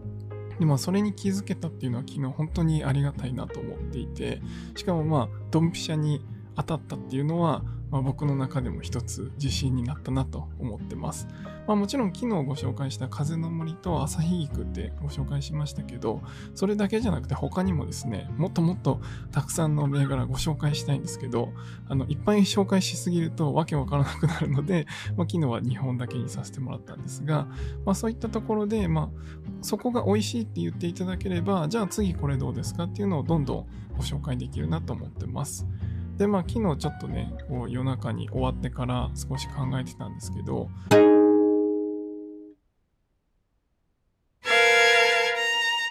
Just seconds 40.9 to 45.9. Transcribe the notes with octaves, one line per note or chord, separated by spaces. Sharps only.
D#4 G#4
A#4 B4 F5 A5 G#6
A#5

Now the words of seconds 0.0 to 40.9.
でもそれに気づけたっていうのは昨日本当にありがたいなと思っていて、しかもまあ、ドンピシャに当たったっていうのは、まあ、僕の中でも一つ自信になったなと思ってます。まあ、もちろん昨日ご紹介した風の森と旭菊ってご紹介しましたけど、それだけじゃなくて他にもですね、もっともっとたくさんの銘柄ご紹介したいんですけど、あの、いっぱい紹介しすぎるとわけわからなくなるので、まあ、昨日は2本だけにさせてもらったんですが、まあそういったところで、まあ、そこが美味しいって言っていただければ、じゃあ次これどうですかっていうのをどんどんご紹介できるなと思ってます。で、まあ昨日ちょっとね、こう夜中に終わってから少し考えてたんですけど、